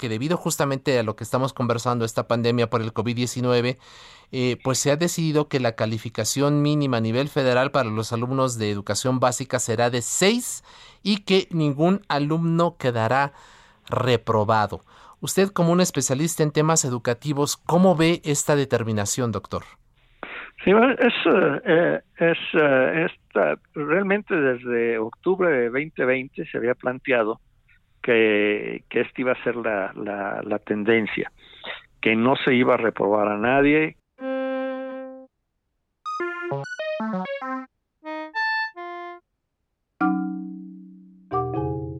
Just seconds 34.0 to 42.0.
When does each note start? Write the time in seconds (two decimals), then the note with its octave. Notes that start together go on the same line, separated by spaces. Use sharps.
34.21 C4
36.06 D#6
36.20 F4
36.51 C#3
36.64 F#6
36.79 D#5
37.00 A3
37.13 F#3
37.25 C#5
37.41 C4
38.05 D#4
38.35 A5
38.76 F4
40.01 F#3 C#4 D#4 F#5 D6 F6
41.31 E2 B2 G4 F#5 D6
41.54 F2 C#3 G#4 G#5